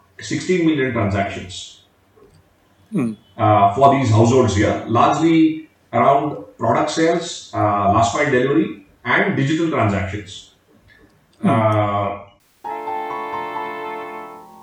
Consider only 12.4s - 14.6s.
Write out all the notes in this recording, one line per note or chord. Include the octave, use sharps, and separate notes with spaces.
A3 D4 F4 A4 G#5 A#5
G5 A5
B5 C#6
A#5 C6
A5 B5